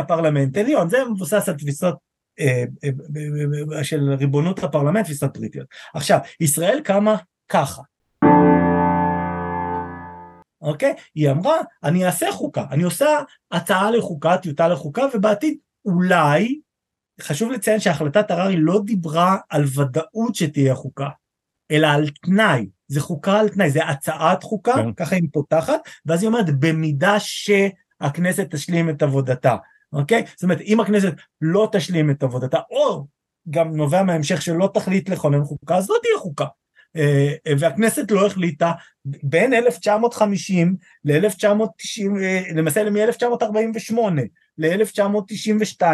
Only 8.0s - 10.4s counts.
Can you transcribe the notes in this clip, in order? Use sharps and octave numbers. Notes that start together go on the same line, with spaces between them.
F2 D3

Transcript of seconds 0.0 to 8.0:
הפרלמנט עליון זה מבוסס על תפיסות אה, אה, של ריבונות הפרלמנט תפיסות בריטיות. עכשיו, ישראל קמה ככה,